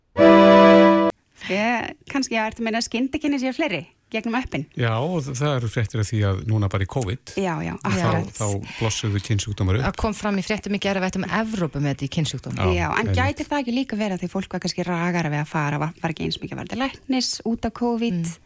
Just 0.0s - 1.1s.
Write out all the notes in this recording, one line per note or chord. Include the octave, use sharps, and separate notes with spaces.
G3 E4 B4 D5